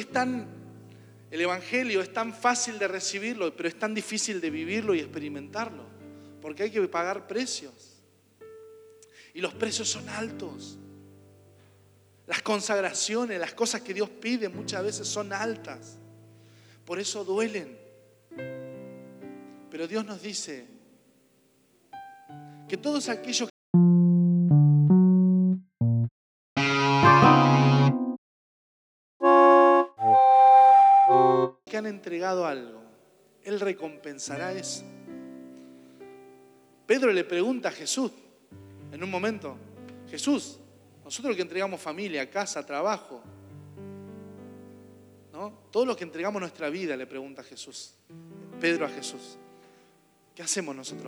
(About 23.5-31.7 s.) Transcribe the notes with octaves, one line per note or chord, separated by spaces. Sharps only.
F3
D3
F#3
A#2
C#3
F4 C5 D5
B3 C4 D#4
C#4 F4 C#5
A2 G5
C5
C3 F#4 C5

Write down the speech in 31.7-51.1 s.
que han entregado algo, Él recompensará eso. Pedro le pregunta a Jesús en un momento, Jesús, nosotros que entregamos familia, casa, trabajo, ¿no? Todos los que entregamos nuestra vida, le pregunta Jesús, Pedro a Jesús, ¿qué hacemos nosotros